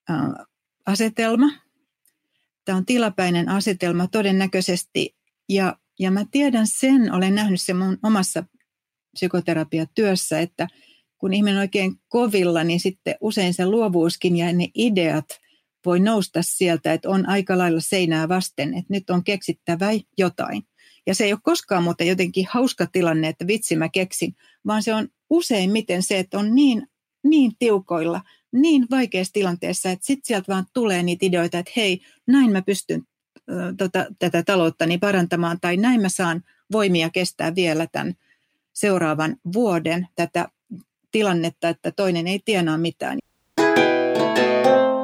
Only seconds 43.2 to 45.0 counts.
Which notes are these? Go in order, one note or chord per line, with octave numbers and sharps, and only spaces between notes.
E4 G#4 B4
B2 E4 G5
A3 E4
B2 A3 D#5 A5
C4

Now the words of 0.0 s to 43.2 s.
asetelma. Tämä on tilapäinen asetelma todennäköisesti ja, ja mä tiedän sen, olen nähnyt sen mun omassa psykoterapiatyössä, että kun ihminen on oikein kovilla, niin sitten usein se luovuuskin ja ne ideat voi nousta sieltä, että on aika lailla seinää vasten, että nyt on keksittävä jotain. Ja se ei ole koskaan muuten jotenkin hauska tilanne, että vitsi mä keksin, vaan se on useimmiten se, että on niin, niin tiukoilla, niin vaikeassa tilanteessa, että sitten sieltä vaan tulee niitä ideoita, että hei, näin mä pystyn tota, tätä talouttani parantamaan, tai näin mä saan voimia kestää vielä tämän seuraavan vuoden tätä tilannetta, että toinen ei tienaa mitään.